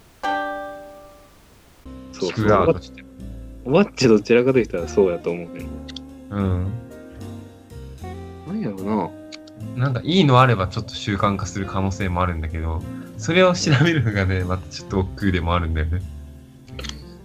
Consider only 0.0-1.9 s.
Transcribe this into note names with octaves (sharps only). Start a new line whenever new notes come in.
D4 G4